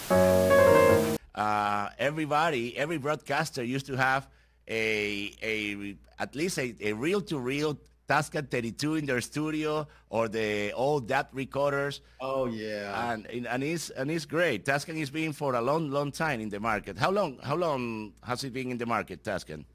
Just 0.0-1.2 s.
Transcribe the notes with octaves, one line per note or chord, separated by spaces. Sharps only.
F#2 C#5
A#3
F#2 C#5
C5
A#4
D#3 C5
A2 A#4